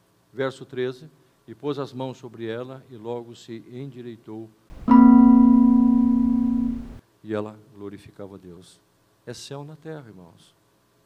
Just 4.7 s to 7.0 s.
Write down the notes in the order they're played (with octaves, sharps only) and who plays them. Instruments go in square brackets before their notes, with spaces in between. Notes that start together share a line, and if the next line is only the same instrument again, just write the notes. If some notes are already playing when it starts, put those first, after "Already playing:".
[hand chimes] A#3 C4 B5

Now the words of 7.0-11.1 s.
e ela glorificava a Deus. É céu na terra, irmãos.